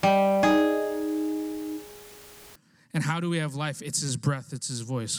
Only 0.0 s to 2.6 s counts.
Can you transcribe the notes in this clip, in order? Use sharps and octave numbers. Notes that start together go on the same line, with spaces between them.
G3
D#4 G#4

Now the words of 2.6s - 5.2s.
And how do we have life? It's his breath, it's his voice.